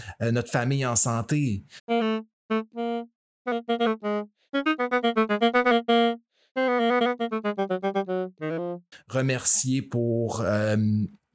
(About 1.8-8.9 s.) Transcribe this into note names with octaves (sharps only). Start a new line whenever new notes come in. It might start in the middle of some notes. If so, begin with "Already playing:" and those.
A#3
A3
A3
A#3
B3
A#3
A#3
A#3
A3
G#3
C#4
D#4
B3
B3
A#3
A3
G#3
A#3
B3
B3
A#3
A#3
C4
B3
A#3
B3
A#3
B3
A#3
A3
G#3
G3
F#3
G3
G3
F#3
D#3
E3
F3